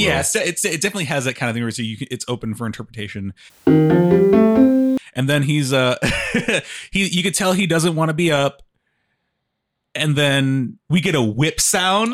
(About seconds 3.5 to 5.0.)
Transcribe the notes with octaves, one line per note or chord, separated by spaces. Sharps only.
D#3
F3
G3
A3
C4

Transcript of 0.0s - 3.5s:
yeah, it's, it's it definitely has that kind of thing where so you can, it's open for interpretation.